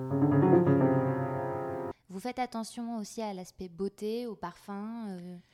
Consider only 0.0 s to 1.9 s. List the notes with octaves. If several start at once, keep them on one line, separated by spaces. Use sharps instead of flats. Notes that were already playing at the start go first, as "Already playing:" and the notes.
Already playing: C3
C#3
D3
C#3
F#3
F3
C#3
C3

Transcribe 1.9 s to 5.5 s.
vous faites attention aussi à l'aspect beauté, au parfum euh?